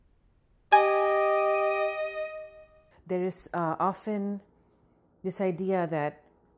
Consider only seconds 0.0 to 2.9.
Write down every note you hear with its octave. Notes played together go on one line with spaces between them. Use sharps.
G4 D#5 G#5